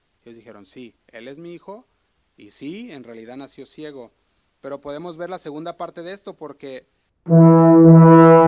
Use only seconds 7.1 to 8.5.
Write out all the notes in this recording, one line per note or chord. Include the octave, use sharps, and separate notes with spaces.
E3
E3